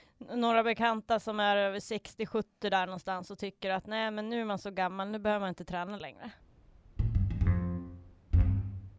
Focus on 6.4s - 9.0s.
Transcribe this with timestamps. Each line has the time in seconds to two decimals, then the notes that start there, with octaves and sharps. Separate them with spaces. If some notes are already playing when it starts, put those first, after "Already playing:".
6.99 A2
7.15 G2
7.30 G2
7.41 G2
7.46 F2
8.33 F2
8.41 G2